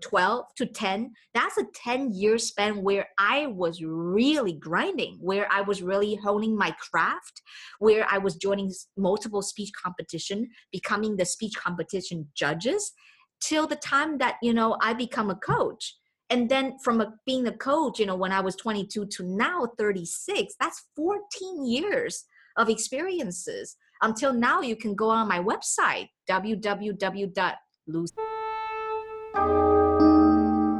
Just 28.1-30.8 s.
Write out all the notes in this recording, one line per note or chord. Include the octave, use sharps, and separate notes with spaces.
A4
E2 D#4 G4 G#4
A3 D#4 D#5